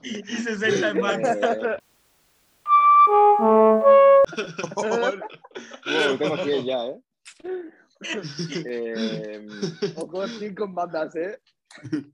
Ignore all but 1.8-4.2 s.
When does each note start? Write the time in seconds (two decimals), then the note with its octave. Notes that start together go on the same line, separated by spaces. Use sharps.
2.68 D6
3.08 G#4
3.40 A3
3.84 C#5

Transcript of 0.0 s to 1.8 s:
y 60 en mano.